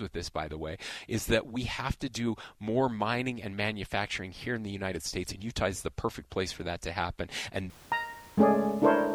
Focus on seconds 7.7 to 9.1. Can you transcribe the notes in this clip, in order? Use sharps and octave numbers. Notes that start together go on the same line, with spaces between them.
A#5
G#3 A3 C#4 G#4 D5
D4 E4 A4 A#4 C5 C#5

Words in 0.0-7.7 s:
with this, by the way, is that we have to do more mining and manufacturing here in the United States. And Utah is the perfect place for that to happen. And